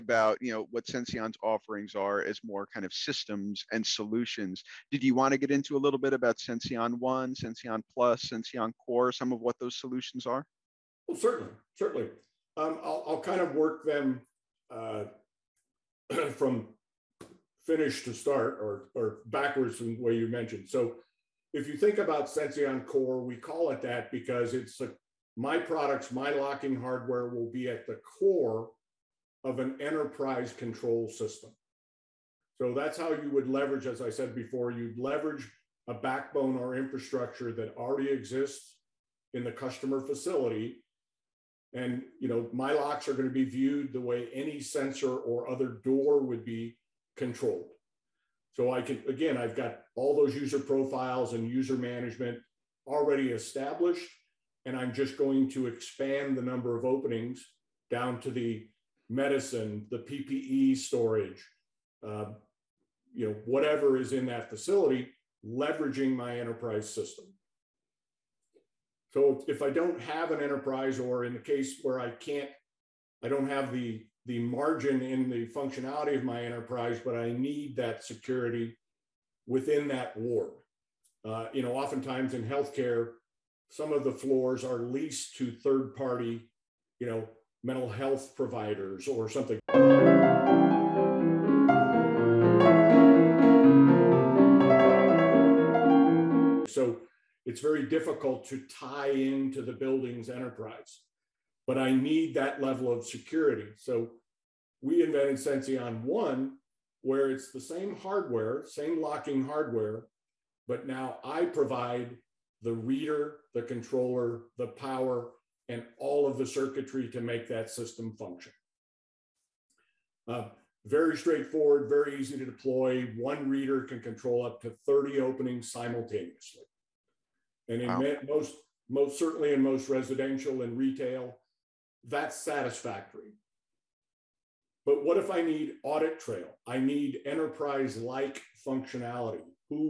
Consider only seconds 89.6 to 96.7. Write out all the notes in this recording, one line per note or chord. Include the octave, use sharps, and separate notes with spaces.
C#5
C#3 C5
C#5
E3 G3 C#4
E5
C3 F5
E3 G3 C#4 G5
E3 G#5
G3 C4
E3
G#3 C#4
C3 F5
E3 A#3
A#2
F3 G#3
C#5
E3 E5
A#3 C#4
E3
A#3 C#4
C#3
F3 A#3
C3
G3 C#4
C3 C#5
E5
C#5
G3 C4 E5
C#5
E3 E5
C#5
A#3 C#4
E3 A#4
F5
A#3 C#4
G5
E3
A#3 C#4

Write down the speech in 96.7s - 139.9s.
So it's very difficult to tie into the building's enterprise. But I need that level of security. So we invented Senseon One, where it's the same hardware, same locking hardware, but now I provide the reader, the controller, the power, and all of the circuitry to make that system function. Uh, very straightforward, very easy to deploy. One reader can control up to 30 openings simultaneously. And in wow. most, most certainly in most residential and retail, that's satisfactory. But what if I need audit trail? I need enterprise like functionality who,